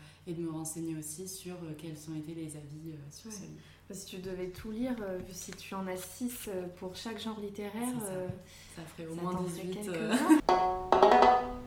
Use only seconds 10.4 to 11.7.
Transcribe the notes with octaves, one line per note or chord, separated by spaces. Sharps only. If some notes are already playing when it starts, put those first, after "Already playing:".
F#3
F#3
G#3
B3
B3